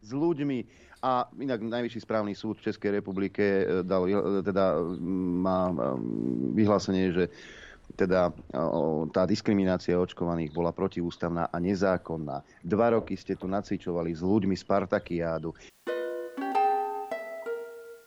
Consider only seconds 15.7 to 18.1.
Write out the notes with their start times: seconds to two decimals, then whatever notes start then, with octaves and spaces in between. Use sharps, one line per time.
15.87 F4 B4 D#5
16.37 C#4 G4
16.55 G#4 G5 A5
17.11 E5
17.46 A#4